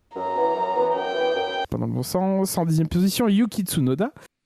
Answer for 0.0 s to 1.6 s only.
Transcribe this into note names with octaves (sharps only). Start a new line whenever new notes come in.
F#2 A#5
E3 B3
F#2
E3 B3
F#2 G5
E3 B3
F#2